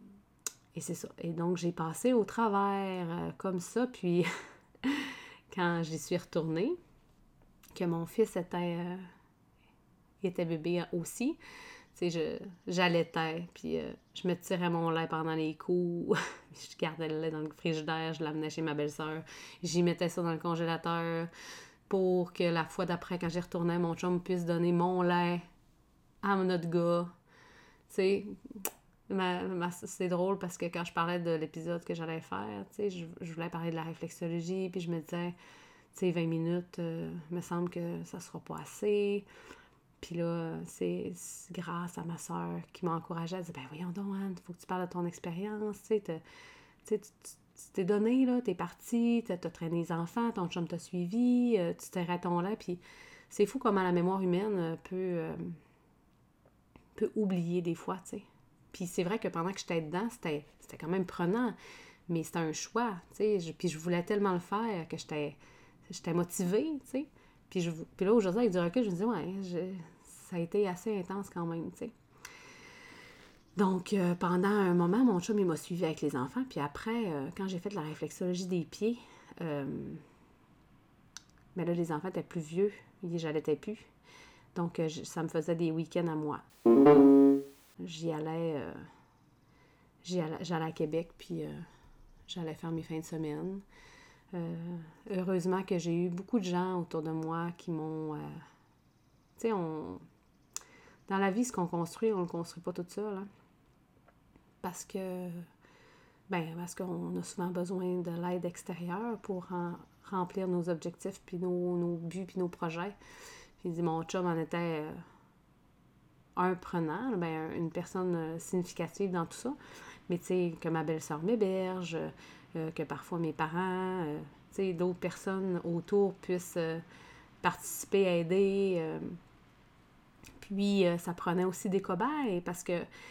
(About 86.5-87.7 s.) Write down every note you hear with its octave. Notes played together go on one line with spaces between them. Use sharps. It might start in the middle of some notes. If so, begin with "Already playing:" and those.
A#2
C#3
D3
C#3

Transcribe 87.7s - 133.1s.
J'y allais, j'allais à Québec, puis j'allais faire mes fins de semaine. heureusement que j'ai eu beaucoup de gens autour de moi qui m'ont... tu sais, on... Dans la vie, ce qu'on construit, on ne le construit pas tout seul. Hein parce que ben parce qu'on a souvent besoin de l'aide extérieure pour remplir nos objectifs, puis nos, buts, puis nos projets. Puis mon chum en était euh, un prenant, ben, une personne euh, significative dans tout ça. Mais tu sais, que ma belle-sœur m'héberge, euh, que parfois mes parents, tu sais, d'autres personnes autour puissent participer, aider. puis ça prenait aussi des cobayes parce que